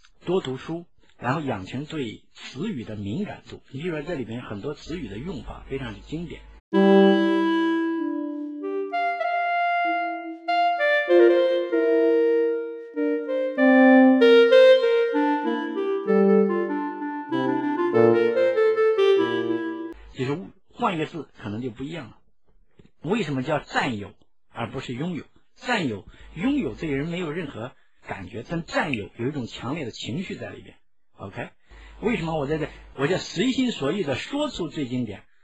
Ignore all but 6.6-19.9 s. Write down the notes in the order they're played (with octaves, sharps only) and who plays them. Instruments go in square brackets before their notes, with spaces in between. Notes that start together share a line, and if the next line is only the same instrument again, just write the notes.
[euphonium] G3 [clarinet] E4
[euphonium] D4
[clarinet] G4
F5
E5
F5
[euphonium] E4
[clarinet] F5
D5
[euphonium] F4 [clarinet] C5
[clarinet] A#4
C5
[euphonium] E4 [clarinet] A#4
[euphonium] D4 [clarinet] A#4
[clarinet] C5
[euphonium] C4 [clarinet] D5
[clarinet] A#4
C5
A#4
D4
[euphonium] A#3 [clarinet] E4
[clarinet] G4
[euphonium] G3 [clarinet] A4
[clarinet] A4
F4
D4
D4
[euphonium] C3 [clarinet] E4
[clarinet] D4
D4
F4
[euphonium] A#2 [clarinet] A4
[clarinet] A#4
C5
A4
A4
G4
[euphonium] A#2 [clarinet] E4
[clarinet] E4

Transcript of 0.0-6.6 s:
多读书。然后养成对词语的敏感度。你比如说，这里边很多词语的用法非常的经典，